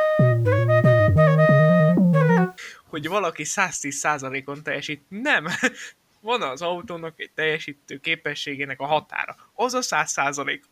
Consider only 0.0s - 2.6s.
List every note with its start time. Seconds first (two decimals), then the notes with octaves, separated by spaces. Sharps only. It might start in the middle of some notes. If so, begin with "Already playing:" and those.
Already playing: D#5
0.19 B2
0.32 A#2
0.45 G#2 B4
0.52 C#5
0.58 A#2
0.68 D#5
0.84 B2 D#5
0.92 A#2
1.00 G#2
1.08 F#2
1.16 D#3 D#5
1.27 C#5
1.37 D#5
1.49 C#3
1.59 D#3
1.69 F3
1.80 D#3
1.89 F3
1.97 F#3
2.04 F3
2.13 D#3 C#5
2.21 B4
2.29 F3 A#4
2.37 F#4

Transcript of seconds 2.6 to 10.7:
Hogy valaki 110%-on teljesít. Nem! van az autónak egy teljesítő képességének a határa. Az a száz százalék.